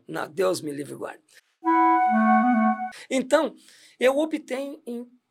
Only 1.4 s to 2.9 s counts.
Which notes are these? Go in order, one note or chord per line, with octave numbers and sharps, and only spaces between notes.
E4 F#5
A3
B3
A3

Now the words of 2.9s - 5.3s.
Então, eu optei em